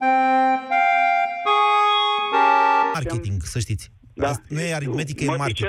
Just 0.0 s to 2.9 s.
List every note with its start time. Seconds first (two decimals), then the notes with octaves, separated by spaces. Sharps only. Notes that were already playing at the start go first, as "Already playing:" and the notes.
0.01 C4 G5
0.71 F5 G5
1.46 G#4 C#6 D#6
2.33 C#4 G4 A#4 A5